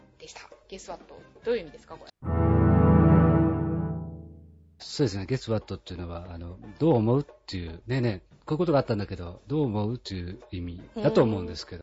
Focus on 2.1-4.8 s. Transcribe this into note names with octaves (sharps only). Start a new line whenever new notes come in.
E2 A2 D3 E3 G3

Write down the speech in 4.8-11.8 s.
そうですね、ゲスワットっていうのは、あの、どう思うっていう、ねえねえ、こういうことがあったんだけど、どう思うっていう意味だと思うんですけど。